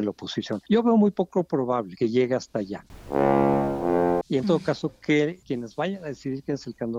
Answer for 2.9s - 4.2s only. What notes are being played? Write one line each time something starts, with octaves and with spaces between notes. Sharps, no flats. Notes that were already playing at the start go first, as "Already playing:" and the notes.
C#2
F2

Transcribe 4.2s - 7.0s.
Y en todo caso, que quienes vayan a decidir quién es el,